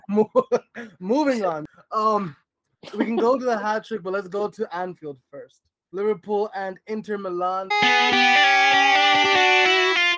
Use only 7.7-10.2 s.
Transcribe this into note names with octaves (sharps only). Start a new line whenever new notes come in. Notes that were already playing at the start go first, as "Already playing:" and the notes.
Already playing: G#4
B3
B3 G4
D4
C#4
C#4
D4
D4
G4
D4 F#4
E4
F4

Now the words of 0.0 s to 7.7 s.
Mo- mo- Moving on. Um, we can go to the hat trick, but let's go to Anfield first. Liverpool and Inter Milan.